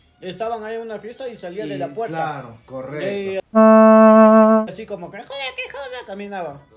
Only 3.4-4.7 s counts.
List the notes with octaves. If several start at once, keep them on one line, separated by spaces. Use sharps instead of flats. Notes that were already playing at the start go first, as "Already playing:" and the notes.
A3